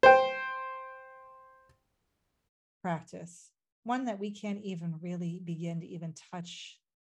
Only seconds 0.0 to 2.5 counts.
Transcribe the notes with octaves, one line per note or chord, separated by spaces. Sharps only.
C5 G5